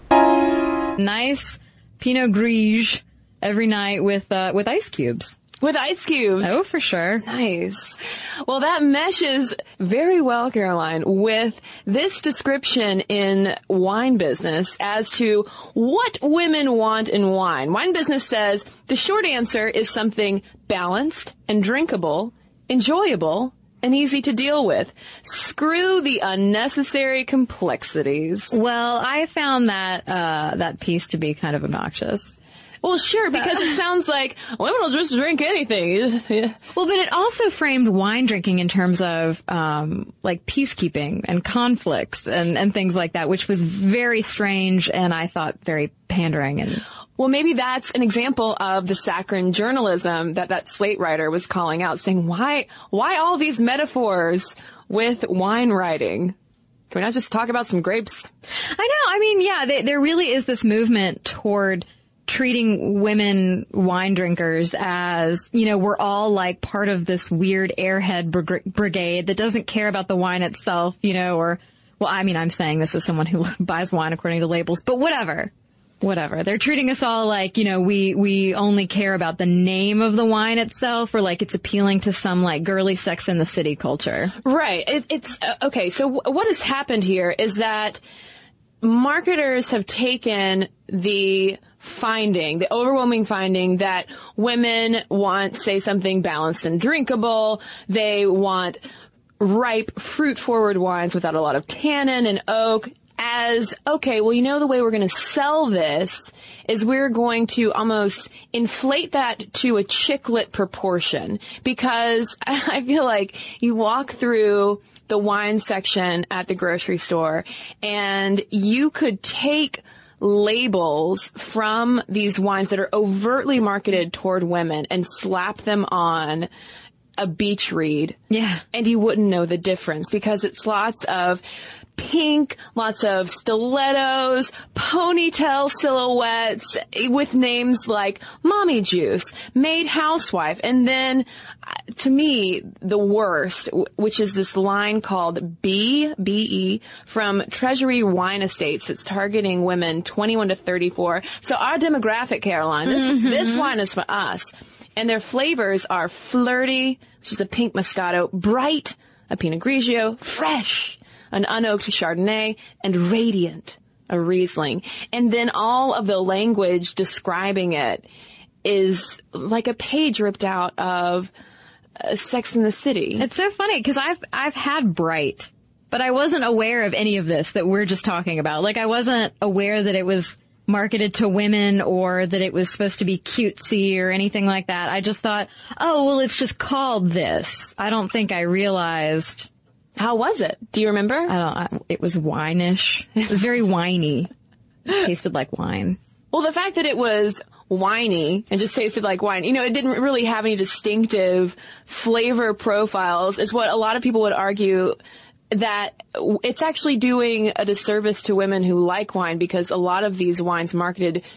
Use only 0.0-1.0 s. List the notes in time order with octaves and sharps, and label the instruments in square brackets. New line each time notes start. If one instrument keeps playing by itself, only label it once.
[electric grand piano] C#4 E4 F4 D#5 G#5 A#5